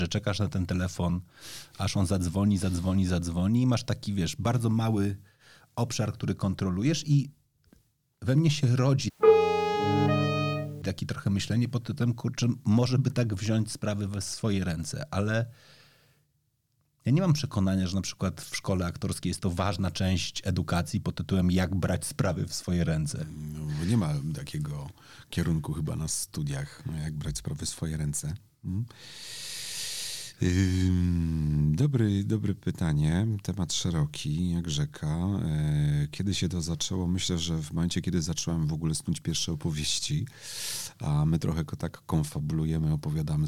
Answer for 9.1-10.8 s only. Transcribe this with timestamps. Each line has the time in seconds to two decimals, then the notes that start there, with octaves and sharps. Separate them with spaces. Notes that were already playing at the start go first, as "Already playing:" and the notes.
9.23 F2 G#4 A4
9.77 G#2 D3
10.08 D#5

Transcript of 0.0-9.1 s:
że czekasz na ten telefon, aż on zadzwoni, zadzwoni, zadzwoni i masz taki, wiesz, bardzo mały obszar, który kontrolujesz i we mnie się rodzi